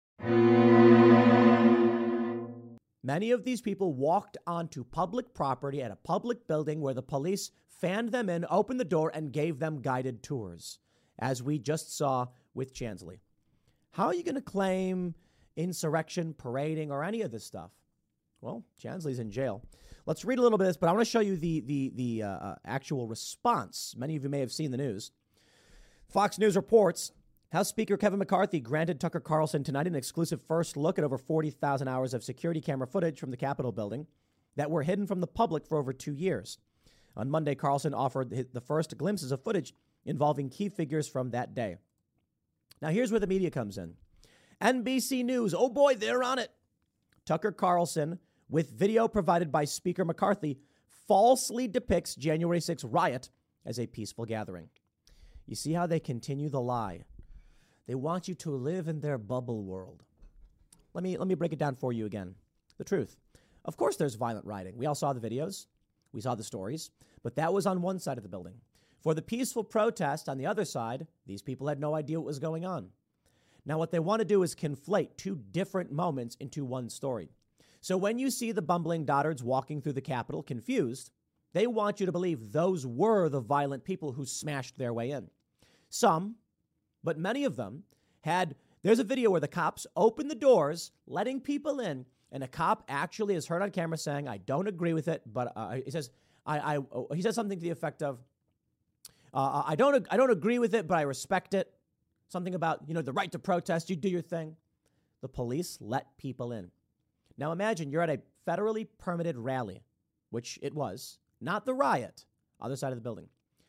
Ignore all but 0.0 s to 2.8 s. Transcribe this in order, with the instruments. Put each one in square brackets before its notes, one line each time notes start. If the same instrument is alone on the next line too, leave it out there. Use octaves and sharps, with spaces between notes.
[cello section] A#2 B3 F4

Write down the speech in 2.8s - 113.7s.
many of these people walked onto public property at a public building where the police fanned them in, opened the door, and gave them guided tours, as we just saw with Chansley. How are you going to claim insurrection, parading, or any of this stuff? Well, Chansley's in jail. Let's read a little bit of this, but I want to show you the the the uh, uh, actual response. Many of you may have seen the news. Fox News reports House Speaker Kevin McCarthy granted Tucker Carlson tonight an exclusive first look at over 40,000 hours of security camera footage from the Capitol building that were hidden from the public for over two years. On Monday, Carlson offered the first glimpses of footage involving key figures from that day. Now, here's where the media comes in NBC News, oh boy, they're on it. Tucker Carlson, with video provided by Speaker McCarthy, falsely depicts January 6 riot as a peaceful gathering. You see how they continue the lie. They want you to live in their bubble world. Let me, let me break it down for you again. The truth. Of course, there's violent rioting. We all saw the videos, we saw the stories, but that was on one side of the building. For the peaceful protest on the other side, these people had no idea what was going on. Now, what they want to do is conflate two different moments into one story. So when you see the bumbling dotards walking through the Capitol confused, they want you to believe those were the violent people who smashed their way in. Some, but many of them, had. There's a video where the cops open the doors, letting people in, and a cop actually is heard on camera saying, "I don't agree with it," but uh, he says, "I,", I he says something to the effect of, uh, "I don't, I don't agree with it, but I respect it." Something about you know the right to protest. You do your thing. The police let people in. Now imagine you're at a federally permitted rally, which it was, not the riot, other side of the building.